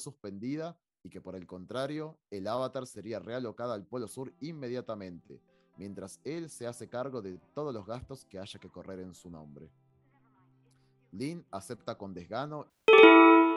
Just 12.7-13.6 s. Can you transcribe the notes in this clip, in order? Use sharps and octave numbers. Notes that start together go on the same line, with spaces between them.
A4
G4
A4
E4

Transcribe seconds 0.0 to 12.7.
suspendida y que por el contrario, el avatar sería realocado al Polo Sur inmediatamente, mientras él se hace cargo de todos los gastos que haya que correr en su nombre. Lin acepta con desgano